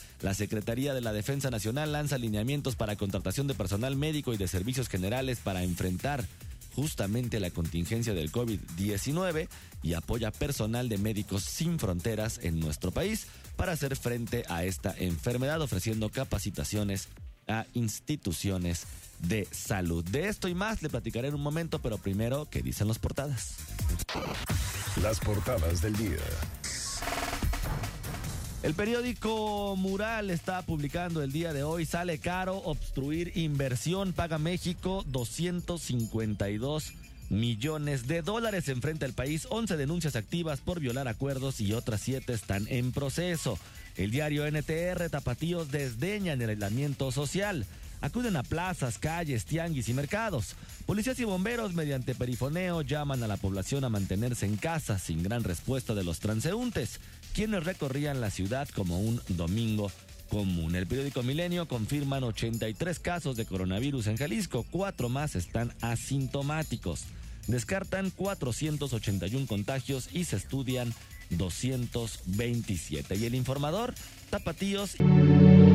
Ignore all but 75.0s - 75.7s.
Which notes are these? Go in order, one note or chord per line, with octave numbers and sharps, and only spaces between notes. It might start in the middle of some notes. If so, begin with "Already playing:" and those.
Already playing: F#2 D3 F#3 A4
A#4